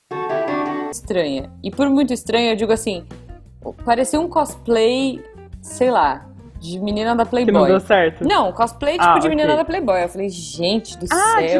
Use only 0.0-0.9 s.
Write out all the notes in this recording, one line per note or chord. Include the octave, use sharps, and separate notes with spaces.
G3 F#4 A4
E4 G4
G3 D4 F#4
F#4 A4